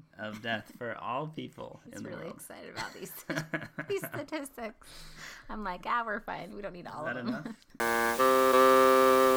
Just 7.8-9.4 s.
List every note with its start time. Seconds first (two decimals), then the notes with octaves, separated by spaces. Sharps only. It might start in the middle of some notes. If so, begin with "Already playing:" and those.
Already playing: A#2
8.19 C3
8.53 C3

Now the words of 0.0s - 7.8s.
of death for all people He's in the really world. excited about these these statistics. I'm like, ah, we're fine. We don't need all Is that of them. enough?